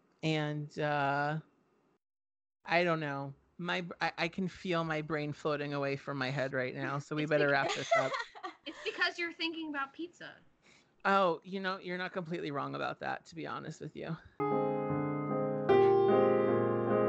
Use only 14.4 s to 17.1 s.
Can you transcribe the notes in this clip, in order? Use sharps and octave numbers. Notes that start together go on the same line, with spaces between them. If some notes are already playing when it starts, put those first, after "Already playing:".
Already playing: D3 G#4
G#3 C4
D3
G#3 C4
A#2 G4
G#3 C4
A#2
G#3 C4